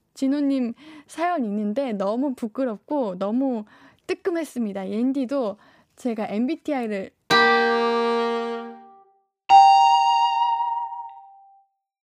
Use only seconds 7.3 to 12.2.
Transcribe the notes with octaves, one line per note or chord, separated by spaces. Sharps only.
A#3 G4
G5 A#5